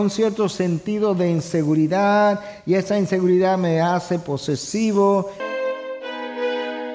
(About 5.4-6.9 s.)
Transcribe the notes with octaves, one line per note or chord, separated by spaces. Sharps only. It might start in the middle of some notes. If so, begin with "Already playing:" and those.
Already playing: A3 C4 D#4 C5
B3 D#4 G#4 B4
B4